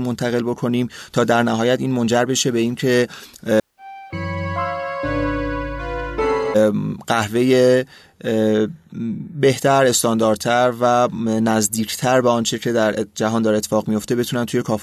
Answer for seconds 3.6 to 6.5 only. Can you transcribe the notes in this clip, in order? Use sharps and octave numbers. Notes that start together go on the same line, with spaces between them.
G5
F#2 E3 C#5 B5 C#7
F5 C6 E6
G#1 C#3 D4 B4
F4 B4
C3 C#4 A4 B5 C7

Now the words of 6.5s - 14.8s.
قهوه بهتر استانداردتر و نزدیکتر به آنچه که در جهان داره اتفاق میفته بتونن توی کافه